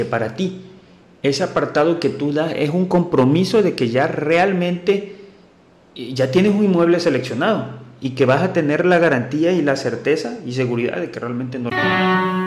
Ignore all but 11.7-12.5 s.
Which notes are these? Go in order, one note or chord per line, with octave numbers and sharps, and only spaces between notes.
F#4
D4
F#3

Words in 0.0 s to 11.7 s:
para ti. Ese apartado que tú das es un compromiso de que ya realmente eh, ya tienes un inmueble seleccionado y que vas a tener la garantía y la certeza y seguridad de que realmente no